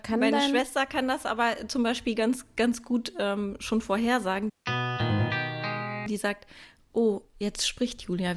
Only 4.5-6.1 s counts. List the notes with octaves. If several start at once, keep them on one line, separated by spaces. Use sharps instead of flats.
B2 B3
A#2 D#3
G#2
A#2
B2 G4
G#3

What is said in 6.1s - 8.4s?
Die sagt, oh, jetzt spricht Julia